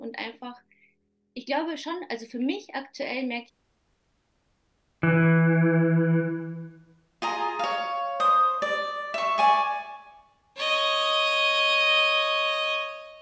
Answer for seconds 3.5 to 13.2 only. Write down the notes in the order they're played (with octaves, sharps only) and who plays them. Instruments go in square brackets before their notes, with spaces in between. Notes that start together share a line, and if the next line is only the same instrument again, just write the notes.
[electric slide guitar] E3
[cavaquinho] F4 G#4 A#5
C#5 F5
C5 D#6
D5
E5 C#6
D5 G#5 C#6
[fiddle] C#5 D#5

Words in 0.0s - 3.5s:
und einfach, ich glaube schon, also für mich aktuell merke